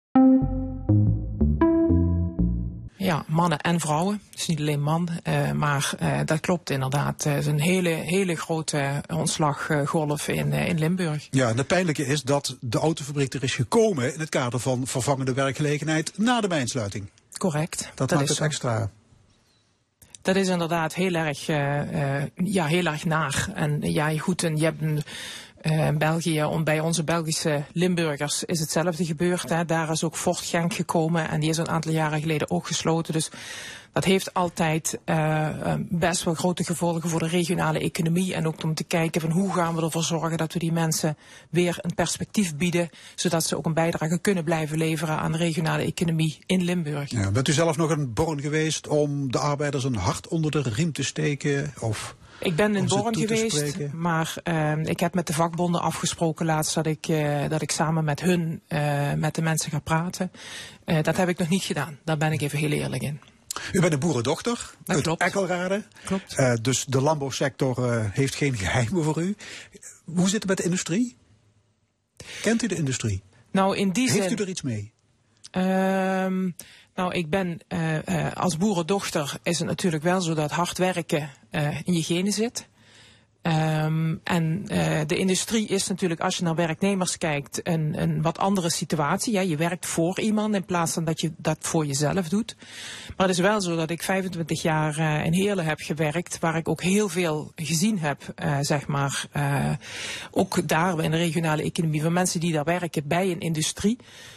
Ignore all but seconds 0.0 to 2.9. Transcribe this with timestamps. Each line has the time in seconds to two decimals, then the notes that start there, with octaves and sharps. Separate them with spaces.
0.15 C4
0.42 F#1
0.89 G#2
1.07 A1
1.41 D2
1.61 E4
1.90 F2
2.39 A#1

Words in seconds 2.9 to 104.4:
Ja, mannen en vrouwen. Dus niet alleen man, uh, maar uh, dat klopt inderdaad. Het is een hele, hele grote ontslaggolf in, uh, in Limburg. Ja, en het pijnlijke is dat de autofabriek er is gekomen in het kader van vervangende werkgelegenheid na de mijnsluiting. Correct. Dat, dat maakt het extra. Dat is inderdaad heel erg, ja, heel erg naar. En ja, goed, en je hebt een uh, België, om, bij onze Belgische Limburgers is hetzelfde gebeurd. Hè. Daar is ook Fort Genk gekomen en die is een aantal jaren geleden ook gesloten. Dus dat heeft altijd uh, best wel grote gevolgen voor de regionale economie. En ook om te kijken van hoe gaan we ervoor zorgen dat we die mensen weer een perspectief bieden. Zodat ze ook een bijdrage kunnen blijven leveren aan de regionale economie in Limburg. Ja, bent u zelf nog een born geweest om de arbeiders een hart onder de riem te steken? Of ik ben in Born geweest, maar uh, ik heb met de vakbonden afgesproken laatst dat ik, uh, dat ik samen met hun, uh, met de mensen ga praten. Uh, dat heb ik nog niet gedaan. Daar ben ik even heel eerlijk in. U bent een boerendochter dat uit klopt. Ekkelrade. Klopt. Dus de landbouwsector heeft geen geheimen voor u. Hoe zit het met de industrie? Kent u de industrie? Nou, in die heeft zin... u er iets mee? Uh, nou, ik ben uh, uh, als boerendochter is het natuurlijk wel zo dat hard werken uh, in je genen zit. Um, en de industrie is natuurlijk, als je naar werknemers kijkt, een, een wat andere situatie. Ja, je werkt voor iemand in plaats van dat je dat voor jezelf doet. Maar het is wel zo dat ik 25 jaar in Heerlen heb gewerkt, waar ik ook heel veel gezien heb, zeg maar. Ook daar in de regionale economie, van mensen die daar werken bij een industrie.